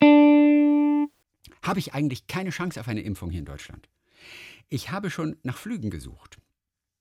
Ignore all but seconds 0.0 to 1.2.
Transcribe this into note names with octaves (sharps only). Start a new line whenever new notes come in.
D4